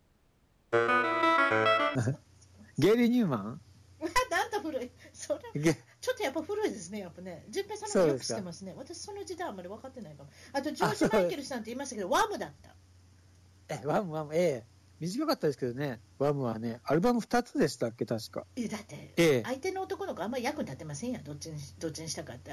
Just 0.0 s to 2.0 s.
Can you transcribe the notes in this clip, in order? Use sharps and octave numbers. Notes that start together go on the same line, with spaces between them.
A#2
B3
E4
E4
C#4
A2
E5
D4